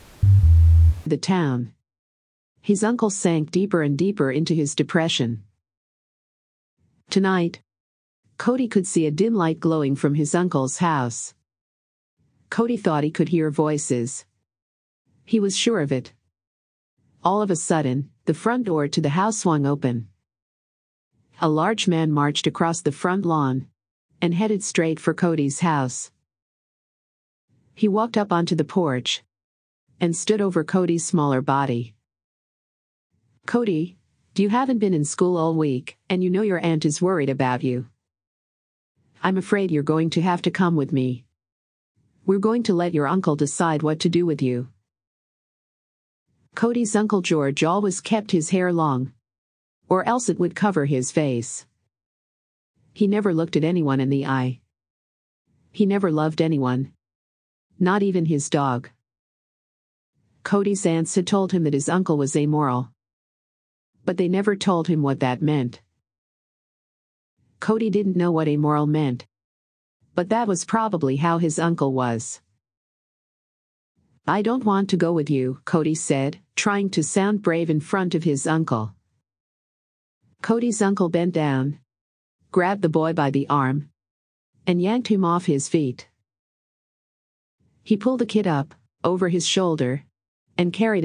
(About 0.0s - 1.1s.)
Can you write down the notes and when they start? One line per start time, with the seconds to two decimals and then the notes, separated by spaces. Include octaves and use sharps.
0.23 G2
0.43 E2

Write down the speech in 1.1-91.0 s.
the town, his uncle sank deeper and deeper into his depression. Tonight, Cody could see a dim light glowing from his uncle's house. Cody thought he could hear voices. He was sure of it. All of a sudden, the front door to the house swung open. A large man marched across the front lawn and headed straight for Cody's house. He walked up onto the porch and stood over Cody's smaller body. Cody, you haven't been in school all week, and you know your aunt is worried about you. I'm afraid you're going to have to come with me. We're going to let your uncle decide what to do with you. Cody's Uncle George always kept his hair long, or else it would cover his face. He never looked at anyone in the eye. He never loved anyone. Not even his dog. Cody's aunts had told him that his uncle was amoral but they never told him what that meant. Cody didn't know what amoral meant. But that was probably how his uncle was. I don't want to go with you, Cody said, trying to sound brave in front of his uncle. Cody's uncle bent down, grabbed the boy by the arm, and yanked him off his feet. He pulled the kid up, over his shoulder, and carried